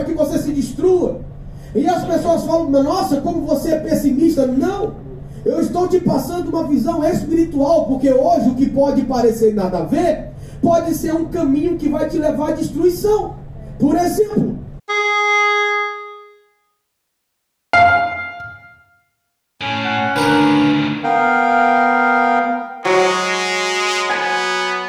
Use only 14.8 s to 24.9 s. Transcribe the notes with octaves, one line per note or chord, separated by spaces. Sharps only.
G#4
F5
A2 C#4
F#5
D2 D#3 D4 A#4 B4
B3 A#4 F5 G5
F#3 G#3
B3 G#5